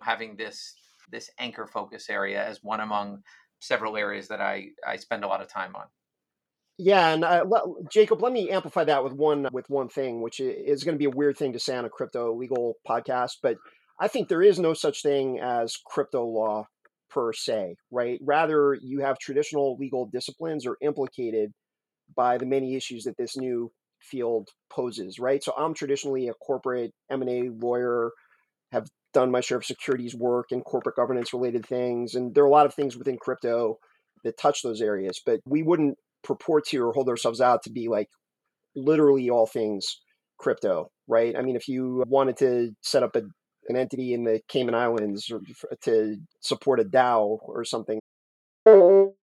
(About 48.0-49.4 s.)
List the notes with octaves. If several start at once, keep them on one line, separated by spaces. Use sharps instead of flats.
A3
G3
F3
G3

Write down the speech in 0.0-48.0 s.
having this this anchor focus area as one among several areas that I, I spend a lot of time on. Yeah, and uh, Jacob, let me amplify that with one with one thing, which is going to be a weird thing to say on a crypto legal podcast, but I think there is no such thing as crypto law per se, right? Rather, you have traditional legal disciplines are implicated by the many issues that this new field poses, right? So I'm traditionally a corporate M&A lawyer, have done my share of securities work and corporate governance related things, and there are a lot of things within crypto that touch those areas, but we wouldn't purport to or hold ourselves out to be like literally all things crypto, right? I mean, if you wanted to set up a, an entity in the Cayman Islands or to support a DAO or something,